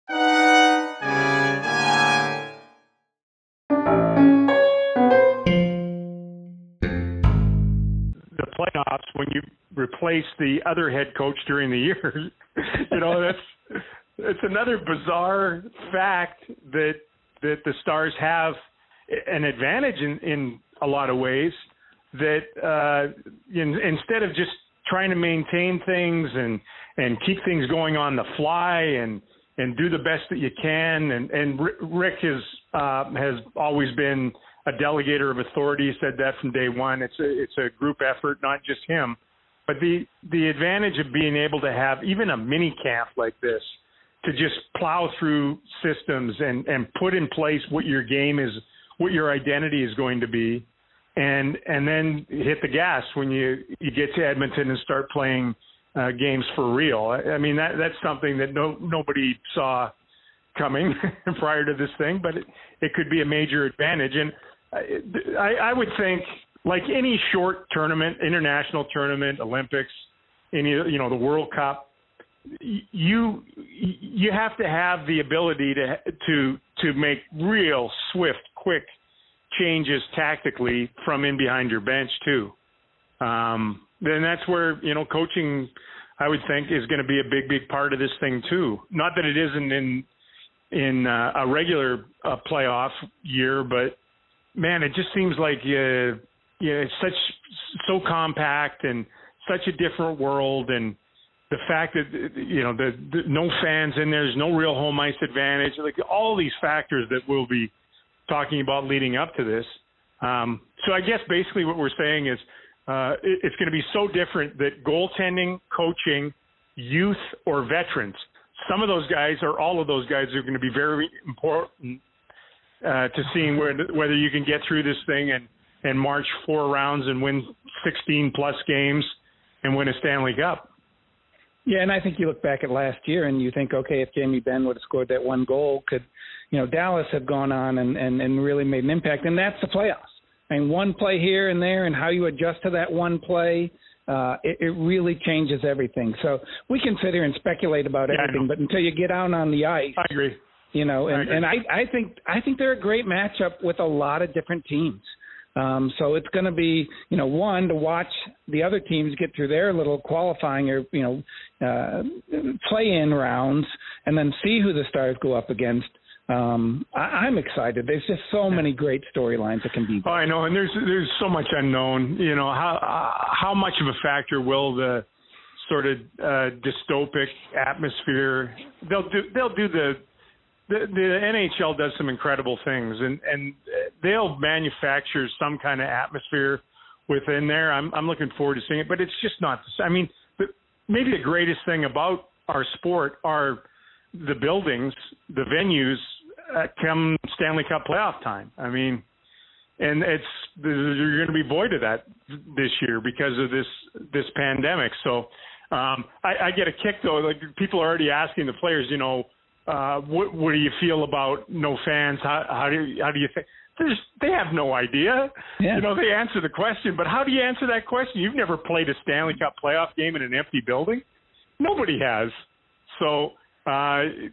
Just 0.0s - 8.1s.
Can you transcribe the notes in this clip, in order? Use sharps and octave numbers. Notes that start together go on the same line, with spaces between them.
D4 D#4 B4 F#5
C2 C#3 G3 B3 D5 G#5
A2 D3 A#3 G4 G#5
D4
A1
C#4
C#5
B3
C5
F3
F2
G#1